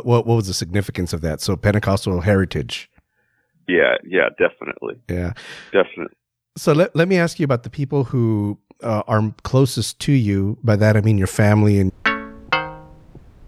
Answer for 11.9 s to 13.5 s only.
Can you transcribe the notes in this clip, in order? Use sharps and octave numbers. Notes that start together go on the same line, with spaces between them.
A3 C#4 C#5
D#3 C5 F#5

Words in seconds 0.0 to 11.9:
what what was the significance of that? So Pentecostal heritage. Yeah, yeah, definitely. Yeah, definitely. So let let me ask you about the people who uh, are closest to you. By that I mean your family and